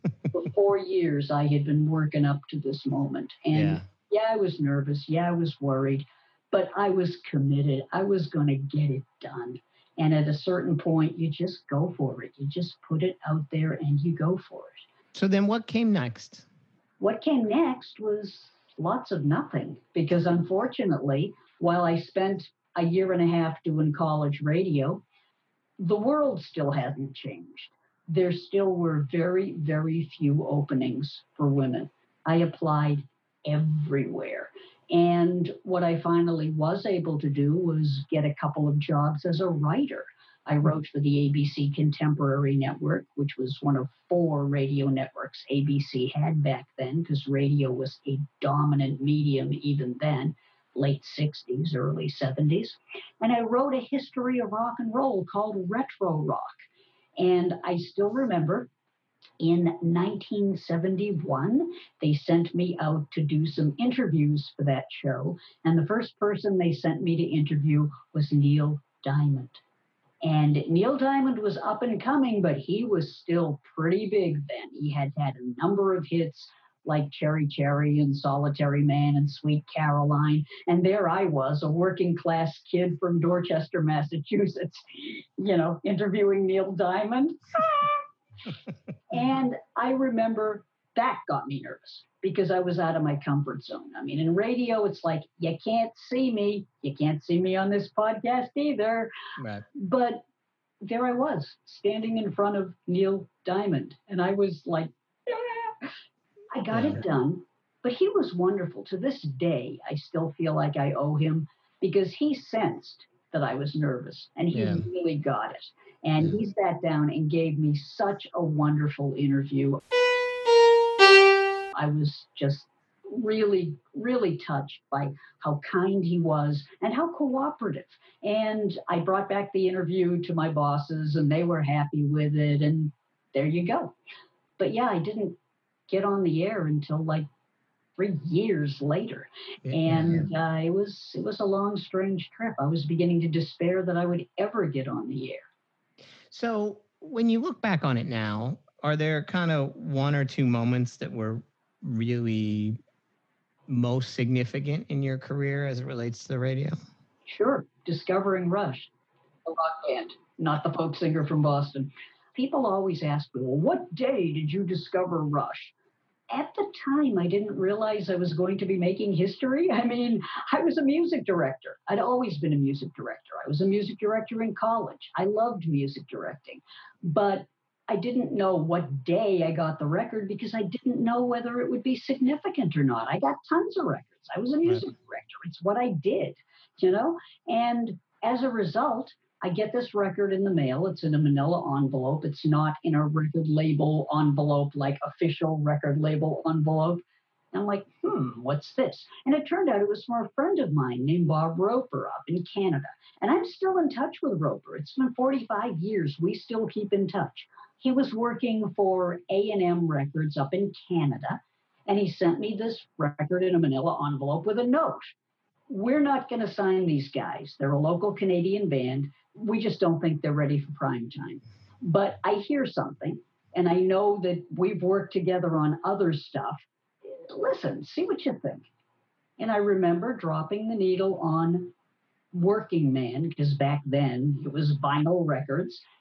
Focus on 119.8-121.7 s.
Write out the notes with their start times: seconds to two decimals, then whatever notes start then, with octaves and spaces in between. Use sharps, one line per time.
119.92 B4
120.46 A#4
120.99 G4